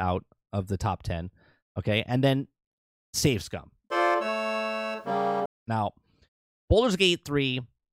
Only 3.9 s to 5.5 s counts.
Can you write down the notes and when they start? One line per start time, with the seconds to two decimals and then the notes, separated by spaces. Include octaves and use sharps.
3.91 F4 A4 C5 D5 C6
4.21 A3 C#5 E6
5.06 C#3 G3 A#3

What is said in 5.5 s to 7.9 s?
Now, Baldur's Gate 3